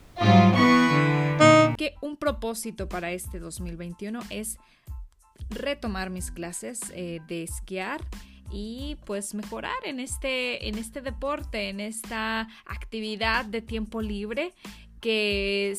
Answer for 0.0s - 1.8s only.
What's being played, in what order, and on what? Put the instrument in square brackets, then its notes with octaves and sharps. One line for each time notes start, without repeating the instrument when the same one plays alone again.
[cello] G#2 G3 [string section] F#3 F4
[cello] E3 B4 [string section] B3 C#6
[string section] D3
[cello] A#2 A#3 [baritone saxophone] D#4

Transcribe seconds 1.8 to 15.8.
que un propósito para este 2021 es retomar mis clases eh, de esquiar y pues mejorar en este, en este deporte, en esta actividad de tiempo libre que